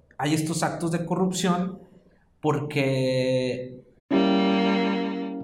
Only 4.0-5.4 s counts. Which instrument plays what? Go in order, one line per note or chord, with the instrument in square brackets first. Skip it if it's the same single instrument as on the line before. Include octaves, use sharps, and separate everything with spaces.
[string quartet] G3 A#3 [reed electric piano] C#4 E4 G4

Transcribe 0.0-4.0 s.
hay estos actos de corrupción porque